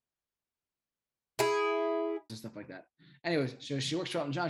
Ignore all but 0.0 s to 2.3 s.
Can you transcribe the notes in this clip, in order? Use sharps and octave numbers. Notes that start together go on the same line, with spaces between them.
E4 G#4